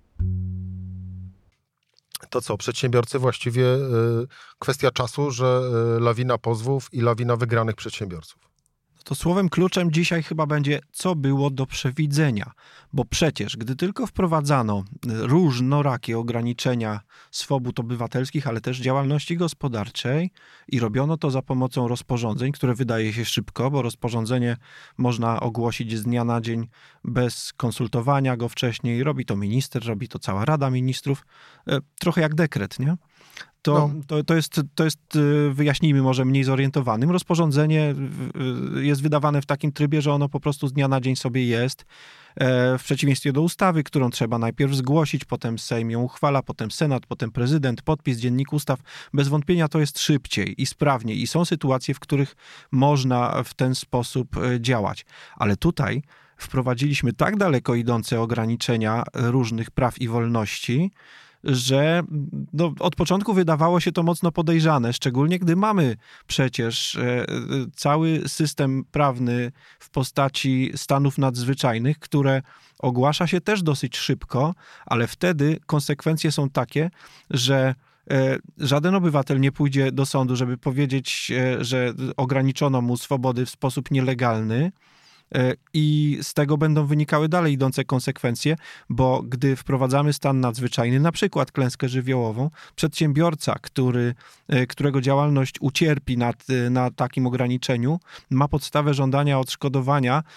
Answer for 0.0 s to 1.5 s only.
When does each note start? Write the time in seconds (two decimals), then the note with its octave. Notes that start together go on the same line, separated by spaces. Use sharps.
0.19 F#2